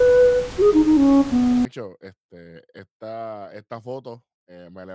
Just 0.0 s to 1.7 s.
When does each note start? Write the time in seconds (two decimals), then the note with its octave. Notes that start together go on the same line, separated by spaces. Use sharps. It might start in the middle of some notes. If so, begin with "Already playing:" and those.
Already playing: B4
0.58 F#4
0.62 G#4
0.74 D#4
0.85 D#4
0.97 C#4
1.31 B3